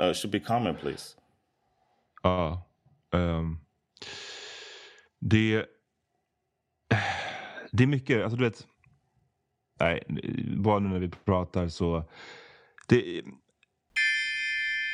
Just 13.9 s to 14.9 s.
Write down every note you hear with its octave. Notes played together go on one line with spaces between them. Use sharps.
G6 A6 C7 D7 D#7 G7